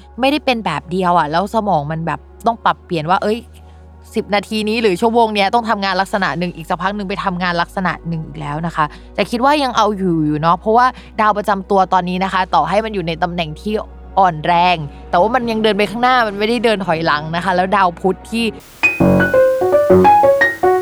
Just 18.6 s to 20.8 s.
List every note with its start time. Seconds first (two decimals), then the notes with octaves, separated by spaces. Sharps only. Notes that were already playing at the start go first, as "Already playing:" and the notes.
18.83 D#7
19.00 F#1
19.20 F#6
19.34 C5
19.61 F#4
19.72 D5
19.90 F#2
20.04 G#5
20.23 C#5
20.41 A#6
20.63 F#4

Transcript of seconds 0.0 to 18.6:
ไม่ได้เป็นแบบเดียวอะ่ะแล้วสมองมันแบบต้องปรับเปลี่ยนว่าเอ้ยสิบนาทีนี้หรือชั่วโมงเนี้ยต้องทำงานลักษณะหนึ่งอีกสักพักหนึ่งไปทำงานลักษณะหนึ่งอีกแล้วนะคะ แต่คิดว่ายังเอาอยู่อยู่เนาะเพราะว่าดาวประจำตัวตอนนี้นะคะ ต่อให้มันอยู่ในตำแหน่งที่อ่อนแรงแต่ว่ามันยังเดินไปข้างหน้ามันไม่ได้เดินถอยหลังนะคะ แล้วดาวพุธที่